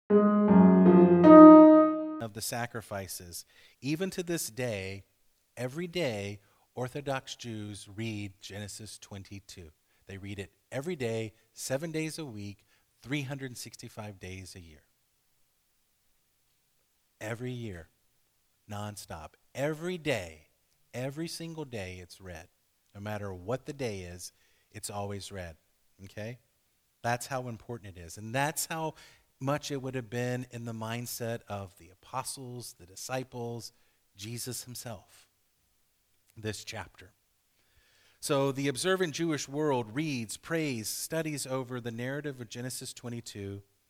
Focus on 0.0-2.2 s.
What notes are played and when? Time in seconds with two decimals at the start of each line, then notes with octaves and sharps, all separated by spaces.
0.10 G#3
0.48 F#2
0.86 F3
1.24 D#4